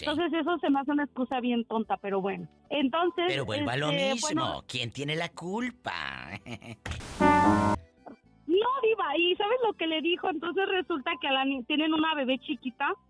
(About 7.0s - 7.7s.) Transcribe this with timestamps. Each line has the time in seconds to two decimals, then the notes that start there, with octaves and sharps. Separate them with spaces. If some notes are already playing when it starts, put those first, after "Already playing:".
7.20 F#2 D4
7.44 G#2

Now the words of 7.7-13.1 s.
No, Diva, y ¿sabes lo que le dijo? Entonces resulta que la, tienen una bebé chiquita,